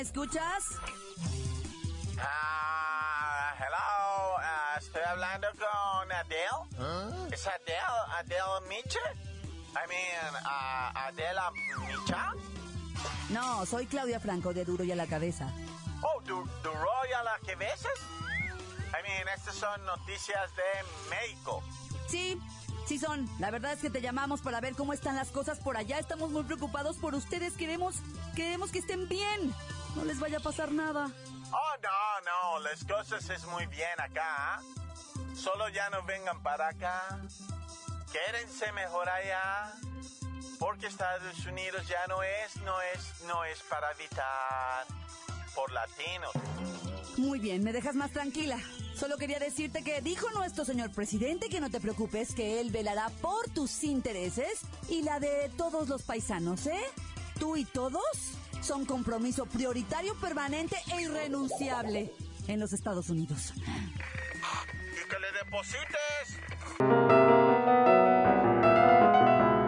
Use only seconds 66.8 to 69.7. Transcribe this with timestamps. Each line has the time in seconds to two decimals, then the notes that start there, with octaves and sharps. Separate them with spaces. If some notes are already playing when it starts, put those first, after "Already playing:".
Already playing: C3 G#3 D#5
66.90 A#3
67.09 C3 E5
67.28 A#3
67.48 B3
67.67 B3
67.86 F#3 E5
68.05 B3
68.24 C2
68.44 A#2
68.63 A#2 E5
68.76 F5
68.82 B3
68.89 F5
69.01 G#3 F5
69.14 F#5
69.21 B2
69.26 E5
69.39 C#2 E5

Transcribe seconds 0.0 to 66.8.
escuchas? Ah, hello, estoy hablando con Adele. ¿Es Adele? ¿Adele Micha? I mean, ah, Adela Micha? No, soy Claudia Franco de Duro y a la Cabeza. Oh, du ¿Duro y a la cabeza? I mean, estas son noticias de México. Sí, sí son. La verdad es que te llamamos para ver cómo están las cosas por allá. Estamos muy preocupados por ustedes. Queremos, queremos que estén bien. No les vaya a pasar nada. Oh, no, no, las cosas es muy bien acá. Solo ya no vengan para acá. Quédense mejor allá. Porque Estados Unidos ya no es, no es, no es para habitar por latinos. Muy bien, me dejas más tranquila. Solo quería decirte que dijo nuestro señor presidente que no te preocupes, que él velará por tus intereses y la de todos los paisanos, ¿eh? Tú y todos son compromiso prioritario, permanente e irrenunciable en los Estados Unidos. Que le deposites